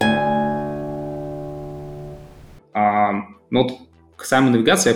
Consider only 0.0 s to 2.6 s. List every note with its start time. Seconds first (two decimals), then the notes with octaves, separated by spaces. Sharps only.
0.01 D2 G#5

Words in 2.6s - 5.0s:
А, ну вот к самой навигации я